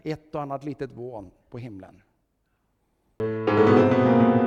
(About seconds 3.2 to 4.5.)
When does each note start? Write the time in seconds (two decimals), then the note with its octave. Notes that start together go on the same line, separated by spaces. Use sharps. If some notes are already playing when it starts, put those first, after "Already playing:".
Already playing: A2 A3
3.47 G#2 G#3
3.57 A2 A3
3.67 B2 B3
3.77 C3 C4
3.91 B2 B3
4.05 A#2 A#3
4.20 B2 B3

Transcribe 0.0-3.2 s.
ett och annat litet vån på himlen.